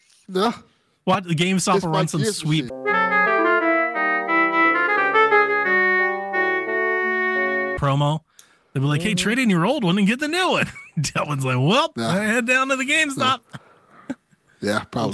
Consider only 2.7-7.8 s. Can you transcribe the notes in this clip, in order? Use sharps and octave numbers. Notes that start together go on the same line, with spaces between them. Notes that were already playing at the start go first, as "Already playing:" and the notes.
Already playing: C3
G#4
F#3 A4
G#4
A3 G4
E4
F4
A#3 E4
G3 D#4
E3 E4
E4
D2
F4
G#4
C#2 G4
A4
C#2 G#4
G#4
G3 F#4
G3
A2 F#4
A3 F#4
A3
C#3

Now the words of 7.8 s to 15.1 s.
promo. They'll be like, "Hey, mm-hmm. trade in your old one and get the new one." Delvin's like, "Well, No. I head down to the GameStop, Yeah, probably.